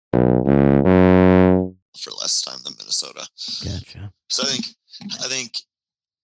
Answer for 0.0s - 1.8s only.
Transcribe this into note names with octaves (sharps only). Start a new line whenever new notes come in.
B1
C#2
F#2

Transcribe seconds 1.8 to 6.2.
for less time than Minnesota. Gotcha. So I think I think